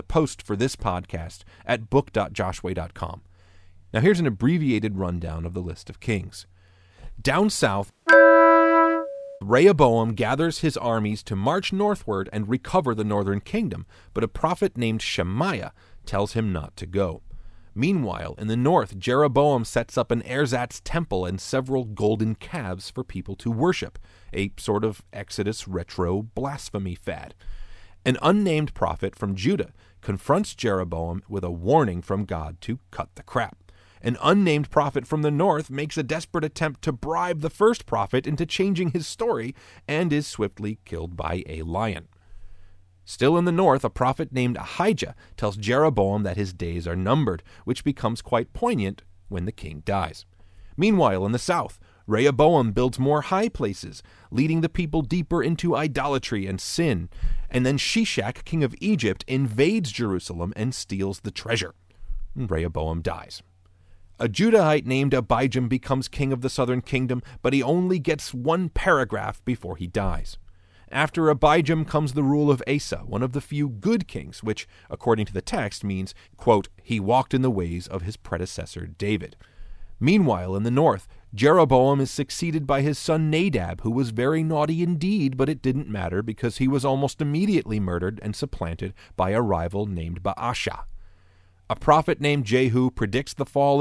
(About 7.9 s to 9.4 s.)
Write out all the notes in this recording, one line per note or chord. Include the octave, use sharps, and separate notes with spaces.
E4 C#5 G6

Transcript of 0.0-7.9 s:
post for this podcast at book.joshway.com. Now, here's an abbreviated rundown of the list of kings. Down south,